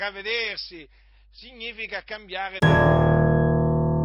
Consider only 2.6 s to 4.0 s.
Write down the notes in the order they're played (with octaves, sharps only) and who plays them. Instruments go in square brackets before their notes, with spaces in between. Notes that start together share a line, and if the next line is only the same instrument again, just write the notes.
[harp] D#1 G#6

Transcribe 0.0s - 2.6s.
ravvedersi? Significa cambiare